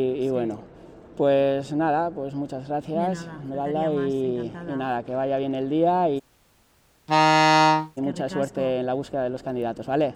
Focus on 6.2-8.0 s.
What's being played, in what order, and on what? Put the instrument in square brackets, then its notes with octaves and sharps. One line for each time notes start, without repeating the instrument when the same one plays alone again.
[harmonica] D#3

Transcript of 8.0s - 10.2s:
que mucha suerte en la búsqueda de los candidatos, ¿vale?